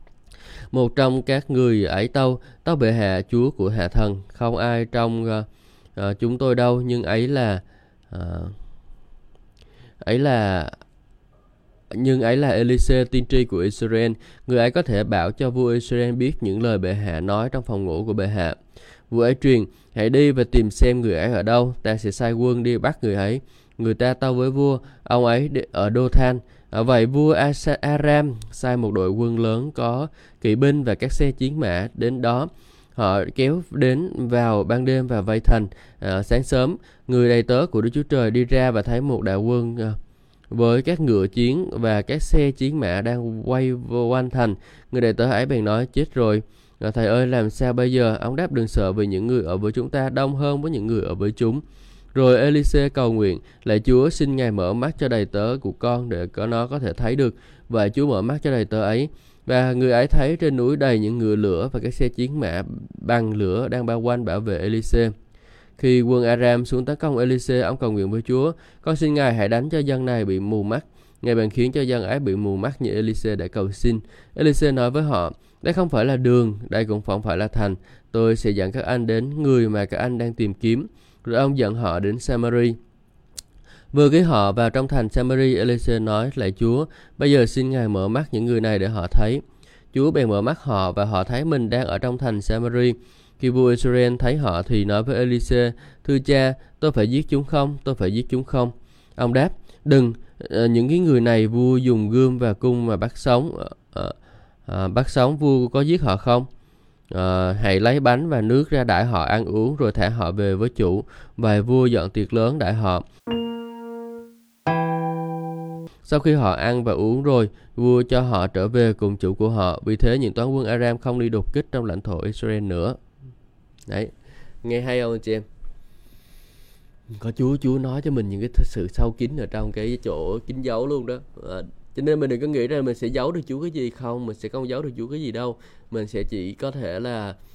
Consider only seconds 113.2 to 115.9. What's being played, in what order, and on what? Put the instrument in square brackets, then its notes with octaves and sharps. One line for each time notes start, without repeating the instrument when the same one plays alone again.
[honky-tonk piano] A#3 F7
[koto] E3 [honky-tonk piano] G5